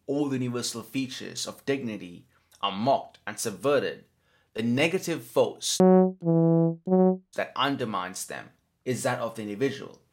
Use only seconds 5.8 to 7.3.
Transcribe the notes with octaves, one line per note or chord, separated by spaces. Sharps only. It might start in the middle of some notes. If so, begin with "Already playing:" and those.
Already playing: F#3
E3
F#3